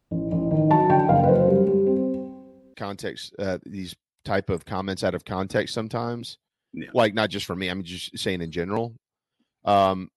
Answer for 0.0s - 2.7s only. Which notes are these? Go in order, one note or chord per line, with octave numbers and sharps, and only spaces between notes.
A1
A1
D#3
F#3 A5
D3 G5
F#1 F5
B4
F#2 C5
G3
G3
C4